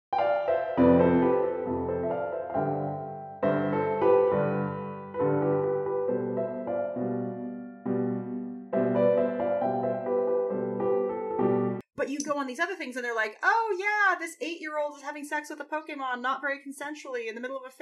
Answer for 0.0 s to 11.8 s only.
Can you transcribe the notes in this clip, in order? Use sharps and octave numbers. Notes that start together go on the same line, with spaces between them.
G5
D5 F5
C5 E5
F2 C3 F3 B4 D5
A4 C5
G4 B4
A4
F2 C3 F3 A4
A4 C5
E5
D5 F5
C5 E5
F5
G2 D3 G3 E5 G5
G2 D3 G3 C5 E5
A4 C5
G4 B4
G2 D3 G3
B4
G2 D3 G3 A4
G4 B4
G4 B4
G4 B4
B2 G3 A4 C5
C5 E5
D5 F5
B2
G3
B2 G3
B2 G3 C5 E5
B4 D5
C5 E5
D5 F5
B2 G3 E5 G5
C5 E5
G4 B4
G4 B4
B2 G3 A4 C5
G4 B4
A4
A4
B2 G3 G4